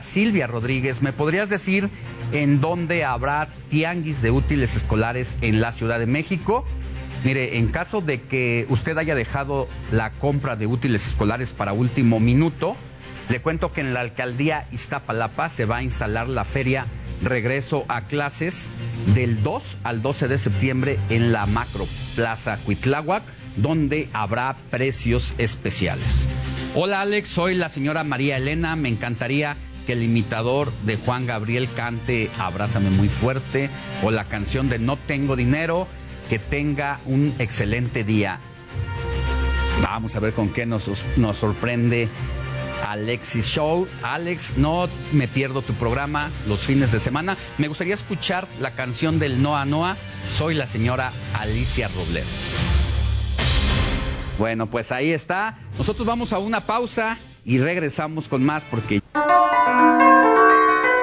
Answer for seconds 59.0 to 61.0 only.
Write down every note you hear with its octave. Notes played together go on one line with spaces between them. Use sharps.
D4
F4
B5
B3
D#4
C5
A4
F#4
D#5
F#5
B4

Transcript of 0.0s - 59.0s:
Silvia Rodríguez. ¿Me podrías decir en dónde habrá tianguis de útiles escolares en la Ciudad de México? Mire, en caso de que usted haya dejado la compra de útiles escolares para último minuto, le cuento que en la alcaldía Iztapalapa se va a instalar la feria regreso a clases del 2 al 12 de septiembre en la Macro Plaza Cuitláhuac, donde habrá precios especiales. Hola Alex, soy la señora María Elena, me encantaría que el imitador de Juan Gabriel cante Abrázame muy fuerte o la canción de No tengo dinero, que tenga un excelente día. Vamos a ver con qué nos, nos sorprende Alexis Show. Alex, no me pierdo tu programa los fines de semana. Me gustaría escuchar la canción del Noa Noa. Soy la señora Alicia Robledo. Bueno, pues ahí está. Nosotros vamos a una pausa y regresamos con más porque